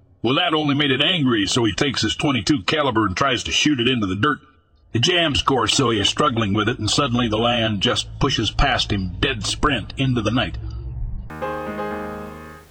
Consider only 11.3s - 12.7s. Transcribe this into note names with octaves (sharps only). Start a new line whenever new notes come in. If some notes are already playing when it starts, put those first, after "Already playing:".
Already playing: D#2
D#3 G#4 C5
G#3
G#4 C5
D#2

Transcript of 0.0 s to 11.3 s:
Well, that only made it angry, so he takes his 22 caliber and tries to shoot it into the dirt. It jams, course, so he is struggling with it, and suddenly the lion just pushes past him, dead sprint, into the night.